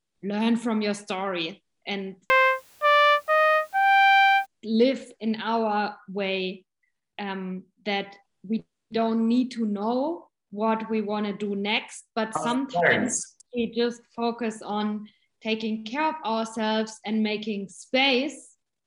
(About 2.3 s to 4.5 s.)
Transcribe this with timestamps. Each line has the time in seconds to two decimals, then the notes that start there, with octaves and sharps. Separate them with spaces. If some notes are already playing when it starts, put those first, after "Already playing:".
Already playing: C5
2.83 D5
3.29 D#5
3.76 G5